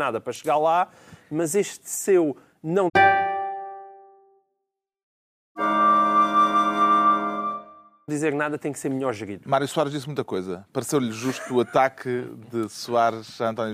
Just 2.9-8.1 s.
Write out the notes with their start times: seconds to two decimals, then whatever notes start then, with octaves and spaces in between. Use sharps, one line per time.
2.95 G4 D5
5.58 E2 C#3 G#3 D#4 F5 D6